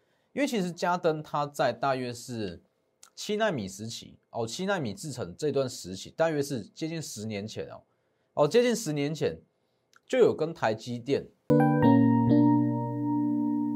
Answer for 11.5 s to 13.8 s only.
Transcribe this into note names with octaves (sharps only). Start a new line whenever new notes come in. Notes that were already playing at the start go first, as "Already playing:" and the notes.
Already playing: D3 A#3 D4 B4
G5
A#2 A#3 C#4 A#5
B2 A#3 D4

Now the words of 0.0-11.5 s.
因为其实嘉登它在大约是七纳米时期哦，七纳米制程这段时期，大约是接近十年前哦，哦，接近十年前就有跟台积电